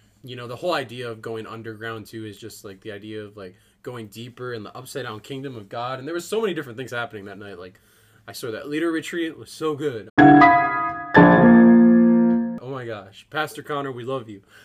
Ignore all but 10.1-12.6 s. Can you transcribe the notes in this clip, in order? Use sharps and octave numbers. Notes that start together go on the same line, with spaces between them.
C2 D3 F5 F#5 G#6
F5 B5 D#6 B6
A#1 D4 A5 G#6 A6
F3 A#3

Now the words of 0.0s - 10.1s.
you know the whole idea of going underground too is just like the idea of like going deeper in the upside down kingdom of god. And there was so many different things happening that night. Like i saw that leader retreat was so good.